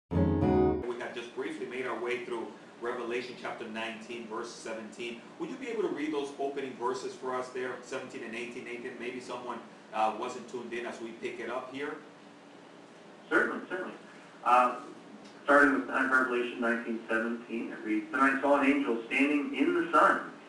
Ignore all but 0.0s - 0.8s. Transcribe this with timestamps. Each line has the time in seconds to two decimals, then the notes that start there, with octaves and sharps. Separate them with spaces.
0.11 F2 D#3 G#3 C#4
0.41 D#2 C#3 G#3 D#4 F#4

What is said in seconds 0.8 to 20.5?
We had just briefly made our way through Revelation chapter 19, verse 17. Would you be able to read those opening verses for us there, 17 and 18, Nathan? Maybe someone uh, wasn't tuned in as we pick it up here. Certainly, certainly. Uh, starting with Revelation 19:17, it reads, Then I saw an angel standing in the sun,